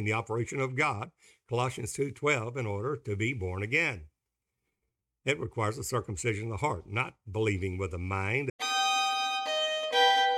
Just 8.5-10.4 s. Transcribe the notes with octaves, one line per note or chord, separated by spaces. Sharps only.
G5 D#6
D#5
B4 G5